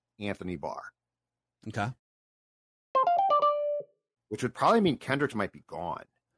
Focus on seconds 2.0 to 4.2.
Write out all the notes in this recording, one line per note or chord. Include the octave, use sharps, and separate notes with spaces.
C5
F5
G5
D5
D5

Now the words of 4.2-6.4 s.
which would probably mean Kendricks might be gone.